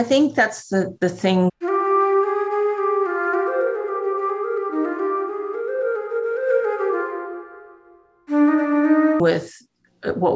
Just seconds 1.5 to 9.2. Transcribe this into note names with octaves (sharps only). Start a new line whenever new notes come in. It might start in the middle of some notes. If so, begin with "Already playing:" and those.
F4
G4
G#4
G#4
G4
F4
G4
C5
A#4
G#4
G4
G4
G4
G#4
A#4
G4
D#4
F4
G4
G#4
A#4
C5
A#4
G#4
A#4
A#4
C5
A#4
G#4
G4
F4
D4
D#4
D4
D#4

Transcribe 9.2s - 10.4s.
with what